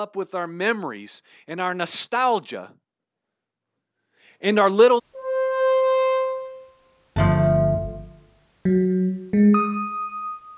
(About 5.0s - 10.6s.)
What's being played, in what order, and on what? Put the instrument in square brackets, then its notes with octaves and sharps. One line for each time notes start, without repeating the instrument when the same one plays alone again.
[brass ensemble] C5
[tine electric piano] G1 [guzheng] F3 A3 A5
[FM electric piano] F#3
G#3
D#6